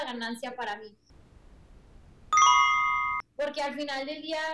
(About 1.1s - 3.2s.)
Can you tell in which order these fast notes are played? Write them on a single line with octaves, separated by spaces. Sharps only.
D#6 C7 C#6 B5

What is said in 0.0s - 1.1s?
ganancia para mí.